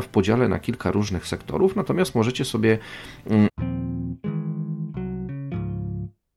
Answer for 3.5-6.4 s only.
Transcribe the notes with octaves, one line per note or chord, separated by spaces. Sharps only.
D#2 A#2 F3 C4
D#3 E3 G#3
C2 F#3
C#3
C#2 G#2 F3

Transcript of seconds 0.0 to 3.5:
w podziale na kilka różnych sektorów, natomiast możecie sobie mm,